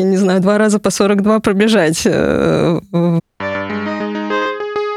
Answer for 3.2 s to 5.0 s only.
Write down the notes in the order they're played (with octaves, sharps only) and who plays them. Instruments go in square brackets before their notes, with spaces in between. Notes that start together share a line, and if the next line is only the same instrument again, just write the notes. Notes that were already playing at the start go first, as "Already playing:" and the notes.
[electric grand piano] G2 [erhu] D5
[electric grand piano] G2
G#3
[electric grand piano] D#4 [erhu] D#5
[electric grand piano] G#3
D#4
[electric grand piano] G#4 [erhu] C5
[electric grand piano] G#4
G#4
G#4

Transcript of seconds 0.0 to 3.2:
я не знаю, два раза по 42 пробежать э, в